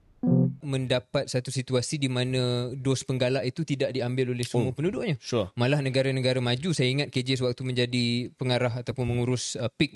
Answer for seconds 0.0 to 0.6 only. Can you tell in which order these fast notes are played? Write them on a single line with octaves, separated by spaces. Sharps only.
B3 F3 C3